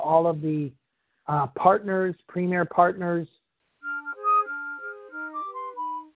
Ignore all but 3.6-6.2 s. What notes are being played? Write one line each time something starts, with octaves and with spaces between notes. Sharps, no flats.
D4 F6
F6
G#4 C5
D#6
D4 F6
G#4 C5
D#4 F6
D6
G4 B4
C6
D#4 B5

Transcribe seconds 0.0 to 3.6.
all of the uh, partners, premier partners